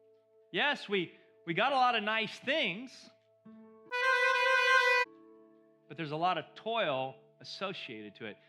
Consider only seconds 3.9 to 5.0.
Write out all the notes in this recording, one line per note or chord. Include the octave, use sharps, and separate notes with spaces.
B4
C5
B4
C5
B4
C5
B4
C5
B4